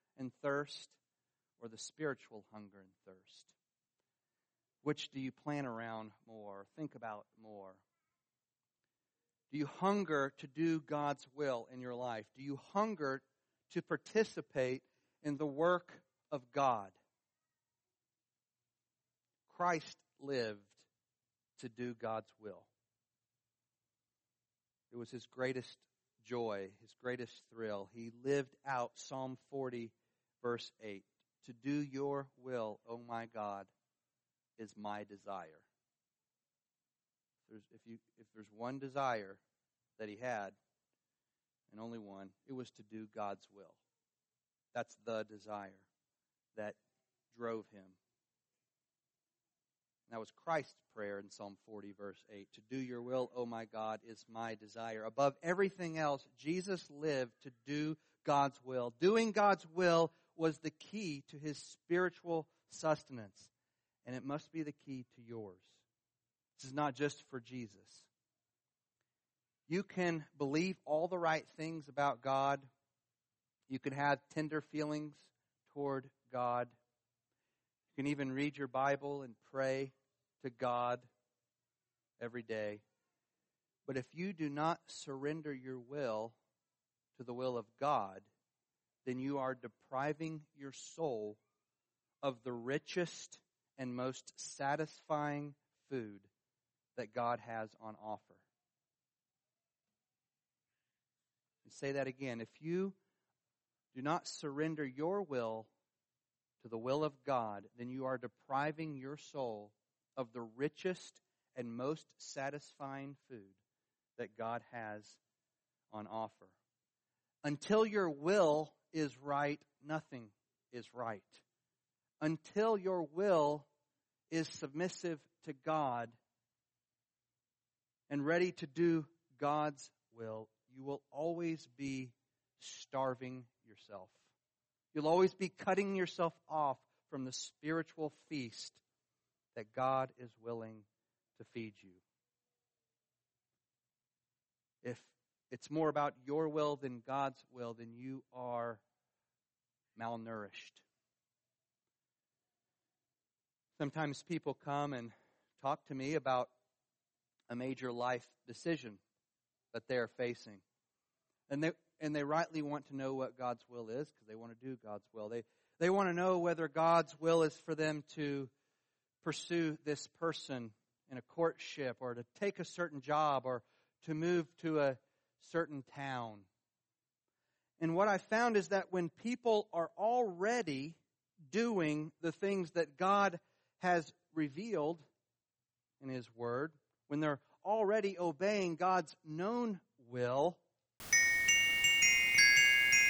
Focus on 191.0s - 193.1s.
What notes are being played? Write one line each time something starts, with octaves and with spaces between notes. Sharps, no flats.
A#6 C#7
C#7 F7
C#7 F7
C7 D#7
C#7
G#6 C7
C#7 F7
C7 D#7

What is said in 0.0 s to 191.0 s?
and thirst or the spiritual hunger and thirst? Which do you plan around more? Think about more? Do you hunger to do God's will in your life? Do you hunger to participate in the work of God? Christ lived to do God's will. It was his greatest joy, his greatest thrill. He lived out Psalm 40, verse 8. To do your will, O my God, is my desire. If, there's, if, you, if there's one desire that he had, and only one, it was to do God's will. That's the desire that drove him. That was Christ's prayer in Psalm 40, verse 8. To do your will, O my God, is my desire. Above everything else, Jesus lived to do God's will. Doing God's will was the key to his spiritual sustenance, and it must be the key to yours. This is not just for Jesus. You can believe all the right things about God. You can have tender feelings toward God. You can even read your Bible and pray to God every day. But if you do not surrender your will to the will of God, then you are depriving your soul of the richest and most satisfying food that God has on offer. And say that again. If you do not surrender your will to the will of God, then you are depriving your soul of the richest and most satisfying food that God has on offer. Until your will is right, nothing is right. Until your will is submissive to God and ready to do God's will, you will always be starving yourself. You'll always be cutting yourself off from the spiritual feast that God is willing to feed you. If it's more about your will than God's will, then you are malnourished. Sometimes people come and talk to me about a major life decision that they're facing. And they, and they rightly want to know what God's will is because they want to do God's will. They, they want to know whether God's will is for them to pursue this person in a courtship or to take a certain job or to move to a certain town. And what I found is that when people are already doing the things that God has revealed in His Word, when they're already obeying God's known will,